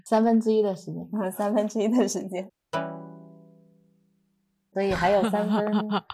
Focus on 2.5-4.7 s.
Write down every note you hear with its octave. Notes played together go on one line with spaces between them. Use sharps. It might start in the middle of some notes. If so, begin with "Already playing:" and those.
E3 G3 C#4 E4 F#4 B4